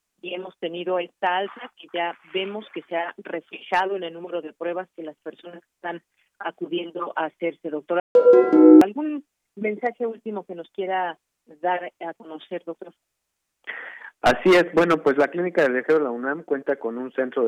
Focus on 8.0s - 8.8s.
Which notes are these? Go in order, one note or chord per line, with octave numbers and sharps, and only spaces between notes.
B4
F#4
D#4